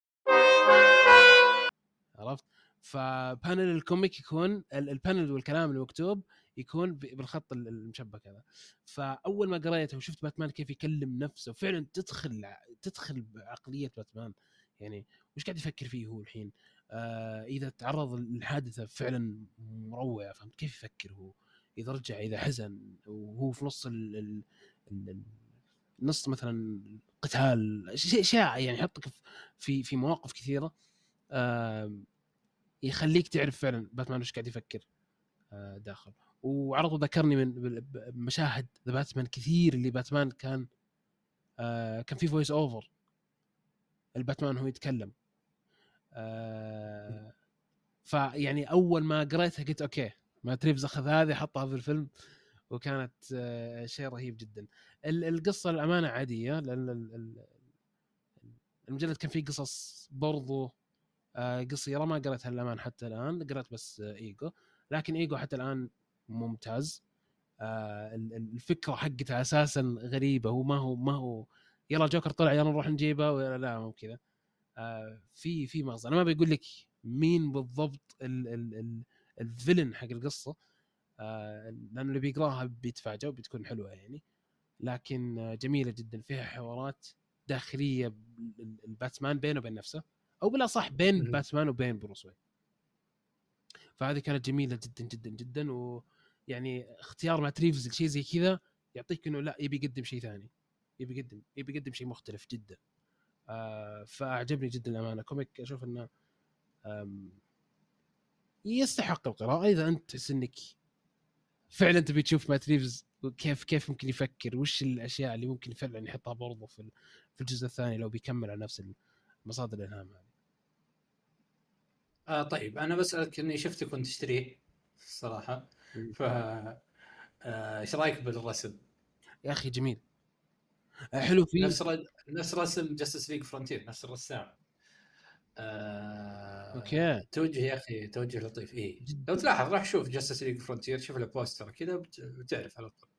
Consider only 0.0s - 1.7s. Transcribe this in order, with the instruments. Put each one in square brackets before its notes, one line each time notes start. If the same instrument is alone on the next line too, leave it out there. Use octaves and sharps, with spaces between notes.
[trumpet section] B3 D#4 G4 C5
G#3 C#4 F#4 C5
G#3 C#4 F4 B4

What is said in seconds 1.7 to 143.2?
عرفت؟ ف panel ال comic يكون ال- ال panel والكلام المكتوب يكون بالخط ال- المشبك هذا. فأول ما قريته وشفت باتمان كيف يكلم نفسه فعلا تدخل تدخل بعقلية باتمان. يعني وش قاعد يفكر فيه هو الحين؟ آه إذا تعرض للحادثه فعلا مروعة فهمت؟ كيف يفكر هو؟ إذا رجع إذا حزن وهو في نص ال ال ال نص مثلا قتال اشياء يعني يحطك في- في مواقف كثيرة آم، يخليك تعرف فعلا باتمان وش قاعد يفكر آه، داخل. وعرضه ذكرني من بمشاهد The Batman كثير اللي باتمان كان آه، كان في voice over الباتمان هو يتكلم. آه، فيعني أول ما قريتها قلت okay مات ريفز أخذ هذه حطها في الفيلم وكانت آه، شيء رهيب جدا. ال- القصة الامانه عادية لأن ال- ال- المجلد كان فيه قصص برضو آه، قصيرة ما قريتها للأمانة حتى الآن قريت بس إيجو. لكن إيجو حتى الآن ممتاز. ال- ال- الفكرة حقتها أساسا غريبة هو ما هو ما هو يلا جوكر طلع يلا نروح نجيبه ولا لا مو كذا. آه، في في مغزى. أنا ما بقول لك مين بالضبط ال ال ال ال villain حق القصة. آه، لأنه اللي بيقراها بيتفاجئ وبتكون حلوة يعني. لكن آه، جميلة جدا. فيها حوارات داخلية ال- الباتمان بينه وبين نفسه. أو بالأصح بين. باتمان وبين بروس وين. فهذه كانت جميلة جدا جدا جدا. ويعني اختيار مات ريفز لشيء زي كذا يعطيك إنه لا يبي يقدم شيء ثاني. يبي يقدم يبي يقدم شيء مختلف جدا. آه فأعجبني جدا الأمانة. comic أشوف إنه يستحق القراءة. إذا أنت تحس إنك فعلا تبي تشوف مات ريفز كيف كيف ممكن يفكر؟ وش الأشياء اللي ممكن فعلا يحطها برضه في في الجزء الثاني لو بيكمل على نفس مصادر الإلهام هذه؟ آه طيب. أنا بسألك إني شفتك وانت تشتريه الصراحه. ف آه، إيش رأيك بالرسم؟ يا أخي جميل. آه، حلو فيه نفس ر... نفس رسم Justice League Frontier نفس الرسام. آه... okay. توجه يا أخي توجه لطيف. اي. لو تلاحظ راح شوف Justice League Frontier شوف له poster كذا بت- بتعرف على طول.